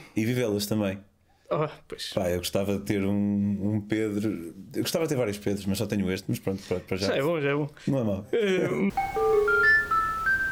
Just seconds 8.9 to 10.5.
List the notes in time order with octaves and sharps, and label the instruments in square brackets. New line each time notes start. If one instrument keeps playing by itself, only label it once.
[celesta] G5
A4
G#4
F6
A6
E6
G6